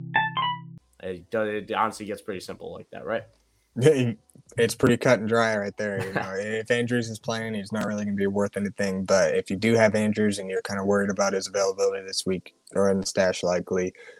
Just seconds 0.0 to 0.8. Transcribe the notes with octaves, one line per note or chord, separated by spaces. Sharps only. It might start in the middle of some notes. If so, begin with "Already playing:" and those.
Already playing: C3 E3
A5
C6
B5